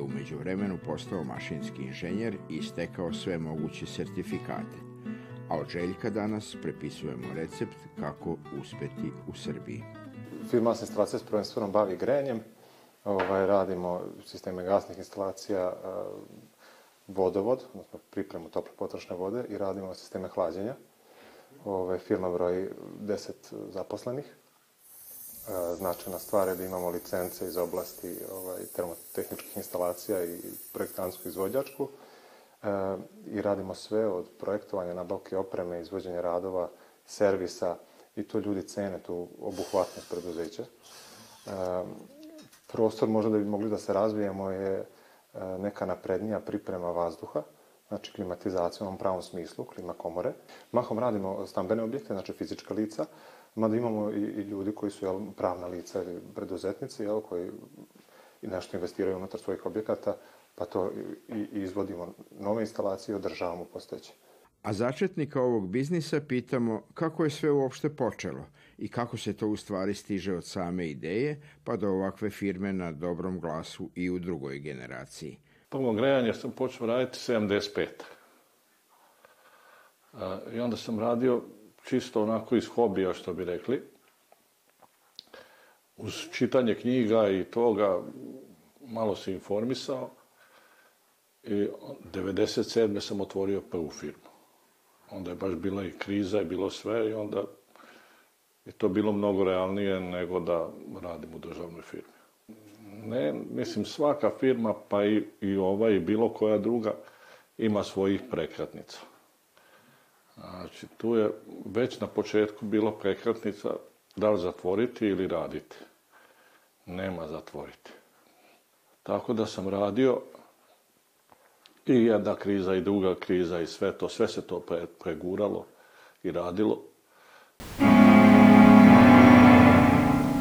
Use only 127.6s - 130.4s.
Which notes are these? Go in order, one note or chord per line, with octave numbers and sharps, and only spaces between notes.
F2 A2 F3 G#3 B3 C#4
F#2 B2 D3